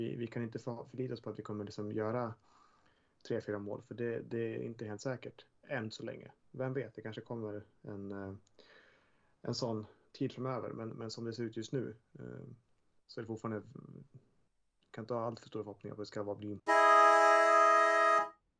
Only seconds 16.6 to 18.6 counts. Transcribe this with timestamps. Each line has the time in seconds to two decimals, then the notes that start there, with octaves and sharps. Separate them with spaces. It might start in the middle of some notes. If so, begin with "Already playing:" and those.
16.68 E4 G#4 D#5